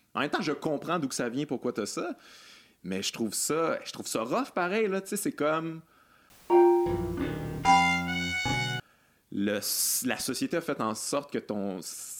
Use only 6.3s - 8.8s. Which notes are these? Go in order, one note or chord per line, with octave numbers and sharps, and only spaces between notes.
F4 F5 G5 A#5
A#1 F#2 E3
D#1 B1 D#3 D4
F2 F5 G5 B5
F#5
B2 D3 F#3 G#5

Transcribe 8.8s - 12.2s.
la société a fait en sorte que ton,